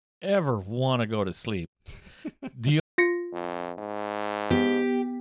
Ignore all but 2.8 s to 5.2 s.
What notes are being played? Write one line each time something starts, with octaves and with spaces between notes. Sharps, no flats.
F4 A#6 C#7
F2
G#2
B3 G4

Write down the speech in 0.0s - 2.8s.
ever want to go to sleep. the